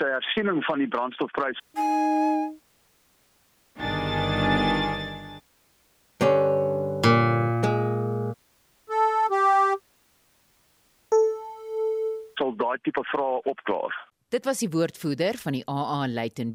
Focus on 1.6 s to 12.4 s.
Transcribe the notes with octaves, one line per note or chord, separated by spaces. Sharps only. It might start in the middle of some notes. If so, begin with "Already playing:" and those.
D#4 G#5
G1 D#3 D4 G#4 A6
G2 D3 C#4
A#2
G#3
A4
G4
A4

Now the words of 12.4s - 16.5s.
sal daai tipe vrae opklaar. Dit was die woordvoerder van die AA Luiten